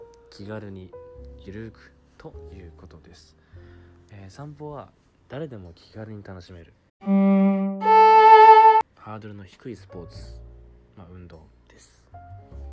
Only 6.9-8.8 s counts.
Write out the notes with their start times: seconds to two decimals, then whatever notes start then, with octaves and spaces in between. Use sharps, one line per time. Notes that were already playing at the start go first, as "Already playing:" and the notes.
7.03 G3
7.85 A4